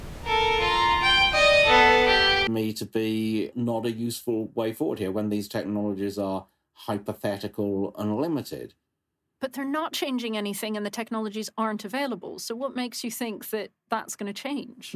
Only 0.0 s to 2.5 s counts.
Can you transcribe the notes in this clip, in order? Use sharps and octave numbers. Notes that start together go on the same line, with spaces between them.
A4 A#4
F4 A#5
G5
D5 D#5
B3 A4
G4